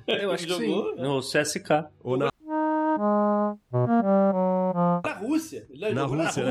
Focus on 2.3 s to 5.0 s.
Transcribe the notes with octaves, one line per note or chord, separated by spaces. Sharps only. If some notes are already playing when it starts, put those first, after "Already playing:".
D#4
G#3
B2
A#3
G3
F#3
F3